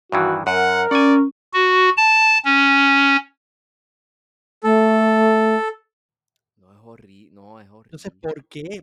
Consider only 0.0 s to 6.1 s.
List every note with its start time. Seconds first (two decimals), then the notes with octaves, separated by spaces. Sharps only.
0.12 G2 D#3 E3 F#4
0.47 F#2 A#4 F#5
0.91 C#4 D5 F#5 G#5
1.53 F#4
1.97 A5
2.45 C#4
4.64 A3 A4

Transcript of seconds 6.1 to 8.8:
No es horrible, no es horrible. Entonces, ¿por qué?